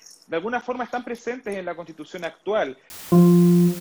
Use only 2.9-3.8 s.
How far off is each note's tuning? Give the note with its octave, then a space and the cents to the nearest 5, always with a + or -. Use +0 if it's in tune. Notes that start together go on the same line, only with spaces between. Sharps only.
F3 +0 F4 +0